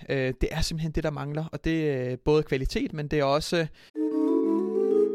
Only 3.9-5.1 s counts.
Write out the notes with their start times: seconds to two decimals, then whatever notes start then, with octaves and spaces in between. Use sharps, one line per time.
3.96 D#4 A4
4.11 C#4 D#4
4.28 E4 F#4
4.43 G#3 E4
4.59 F#4 A4
4.75 C4 G4
4.91 E4 G#4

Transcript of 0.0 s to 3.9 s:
Øh, det er simpelthen det, der mangler, og det er øh, både kvalitet, men det er også